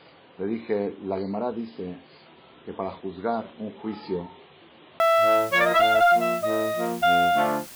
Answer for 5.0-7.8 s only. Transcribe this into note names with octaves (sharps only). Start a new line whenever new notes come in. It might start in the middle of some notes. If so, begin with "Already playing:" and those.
Already playing: E5
A2
F3 A#3 C#5
D5
D#5
E5
A2 F5
E5
F5
F3 A#3
E5
A2 D#5
F3 A#3
F2 F5
D3 F3 A3 D4